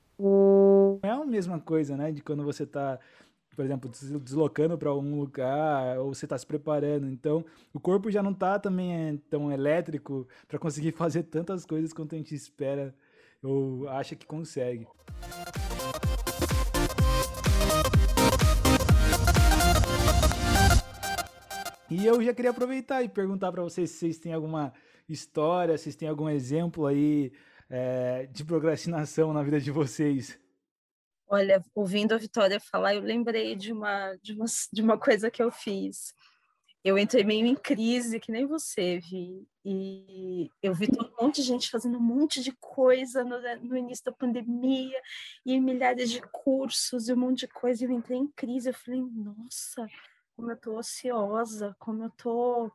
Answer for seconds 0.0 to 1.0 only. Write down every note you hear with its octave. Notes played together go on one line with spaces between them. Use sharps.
G3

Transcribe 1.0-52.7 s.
é a mesma coisa, né, de quando você tá, por exemplo, deslocando para algum lugar, ou você está se preparando, então o corpo já não tá também é, tão elétrico para conseguir fazer tantas coisas quanto a gente espera ou acha que consegue. E eu já queria aproveitar e perguntar para vocês se vocês têm alguma história, se vocês têm algum exemplo aí é, de procrastinação na vida de vocês. Olha, ouvindo a Vitória falar, eu lembrei de uma, de uma, de uma coisa que eu fiz. Eu entrei meio em crise, que nem você, Vi, e eu vi um monte de gente fazendo um monte de coisa no, no início da pandemia, e milhares de cursos, e um monte de coisa, e eu entrei em crise, eu falei, nossa, como eu tô ociosa, como eu tô